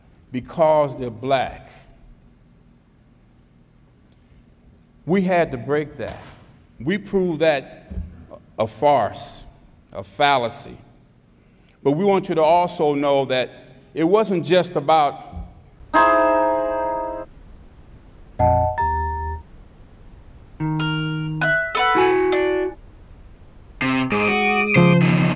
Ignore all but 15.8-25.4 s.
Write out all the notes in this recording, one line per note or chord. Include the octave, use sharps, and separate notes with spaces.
D#4 E4 G#4 C5
A1 F2 A#2 D#5 F#5 A5
D#2 G4 A#5 A6
D#3
A#4
E5 F#6
A4 B4 F#5
E4 F#4 G#5
D4
C3
G#2 G#3 D6 D#6
F#4
C#3 F3 C5
E2 D#3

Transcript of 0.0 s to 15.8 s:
Because they're black. We had to break that. We proved that a farce, a fallacy. But we want you to also know that it wasn't just about